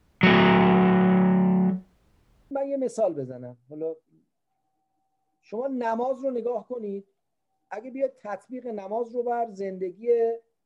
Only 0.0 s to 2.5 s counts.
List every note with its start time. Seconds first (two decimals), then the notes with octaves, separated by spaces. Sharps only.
0.23 F#3 A3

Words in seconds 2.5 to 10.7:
من یه مثال بزنم. حالا شما نماز رو نگاه کنید. اگه بیاد تطبیق نماز رو بر زندگی